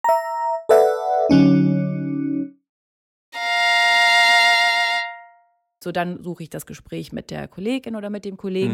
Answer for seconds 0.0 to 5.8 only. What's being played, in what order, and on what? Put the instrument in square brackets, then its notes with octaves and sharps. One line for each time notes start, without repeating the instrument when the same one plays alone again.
[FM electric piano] E5 A#5
A4 B4 D5 E5 F#5
D3 F#3 C#4 D#4
[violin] F5 A#5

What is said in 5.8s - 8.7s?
So, dann suche ich das Gespräch mit der Kollegin oder mit dem Kollegen.